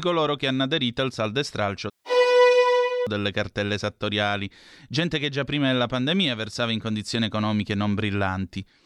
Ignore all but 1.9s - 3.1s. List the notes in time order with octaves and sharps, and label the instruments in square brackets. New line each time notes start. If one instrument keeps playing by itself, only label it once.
[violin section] B4